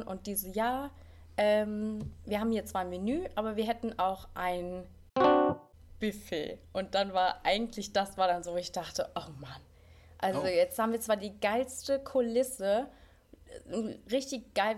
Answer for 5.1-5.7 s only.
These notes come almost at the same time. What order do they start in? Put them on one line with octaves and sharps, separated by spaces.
C4 F#4 D4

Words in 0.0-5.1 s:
Und diese, ja, ähm, wir haben hier zwar ein Menü, aber wir hätten auch ein